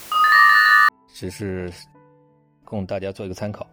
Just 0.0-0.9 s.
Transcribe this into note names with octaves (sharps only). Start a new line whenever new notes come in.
D#6
A6
D6 A#6
A6
F#6
A6